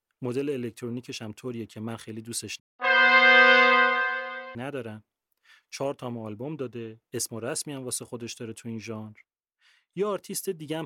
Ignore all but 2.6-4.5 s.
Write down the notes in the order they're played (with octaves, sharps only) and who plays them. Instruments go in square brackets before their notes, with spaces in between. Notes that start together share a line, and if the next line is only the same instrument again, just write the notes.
[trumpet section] B3 C5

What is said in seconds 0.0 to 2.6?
مدل الکترونیکش هم طوریه که من خیلی دوستش